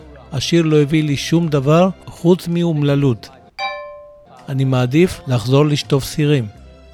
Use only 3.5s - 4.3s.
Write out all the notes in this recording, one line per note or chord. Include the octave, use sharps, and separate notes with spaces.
D5 G5 C6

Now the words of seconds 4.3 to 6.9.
אני מעדיף לחזור לשטוף סירים.